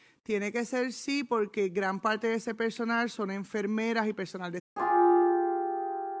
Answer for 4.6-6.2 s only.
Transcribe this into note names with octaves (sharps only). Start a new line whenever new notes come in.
F4 G4 G#4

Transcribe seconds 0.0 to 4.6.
Tiene que ser sí porque gran parte de ese personal son enfermeras y personal de